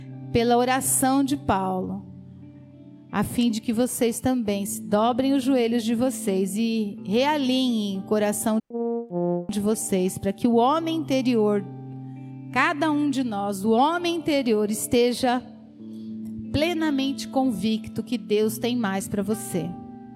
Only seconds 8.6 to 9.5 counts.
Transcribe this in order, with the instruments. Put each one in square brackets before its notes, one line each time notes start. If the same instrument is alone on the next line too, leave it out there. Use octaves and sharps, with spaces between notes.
[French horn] A#3
F3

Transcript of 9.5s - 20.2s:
de vocês, para que o homem interior, cada um de nós, o homem interior, esteja plenamente convicto que Deus tem mais para você.